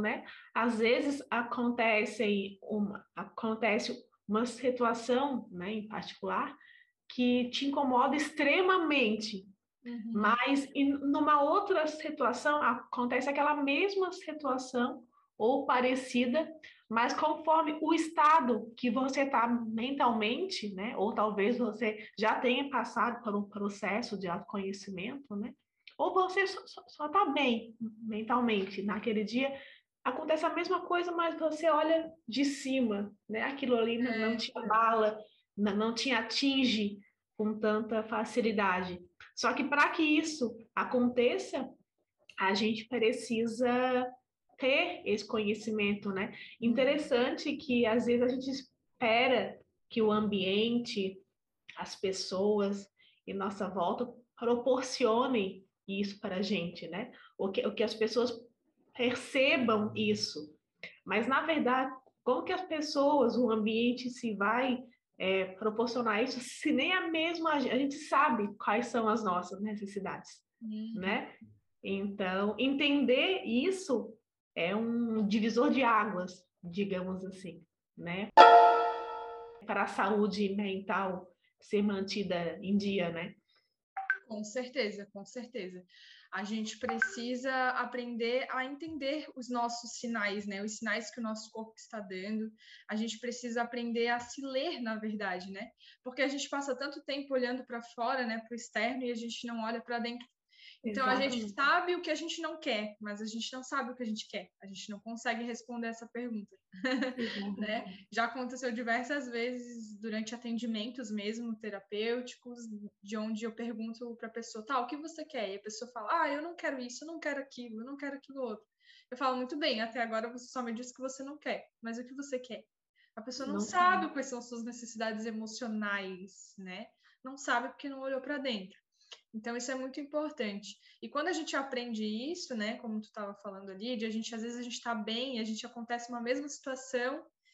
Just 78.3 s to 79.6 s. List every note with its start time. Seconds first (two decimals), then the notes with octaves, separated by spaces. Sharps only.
78.37 A#4 E5 F5 A5